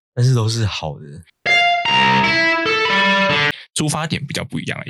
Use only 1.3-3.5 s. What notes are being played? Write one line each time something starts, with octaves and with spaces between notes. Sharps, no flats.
F5
C2 A#5
E4
A4
D5 B5
D3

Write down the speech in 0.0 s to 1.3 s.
但是都是好的，